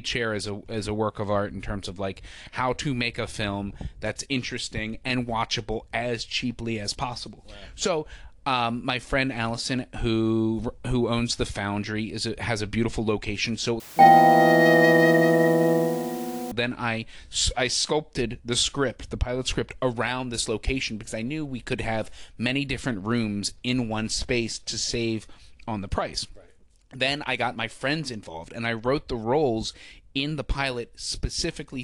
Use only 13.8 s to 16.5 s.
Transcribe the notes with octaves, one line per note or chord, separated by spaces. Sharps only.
E3 F3 A#3 B3 D#5 G5